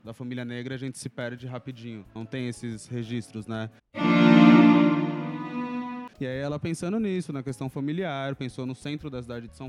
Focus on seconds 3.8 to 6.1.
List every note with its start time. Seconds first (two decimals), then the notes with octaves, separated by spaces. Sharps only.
3.99 D#3 F3 A#3 D4 D#4 F4
5.10 B3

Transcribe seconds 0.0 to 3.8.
Da família negra a gente se perde rapidinho, não tem esses registros, né?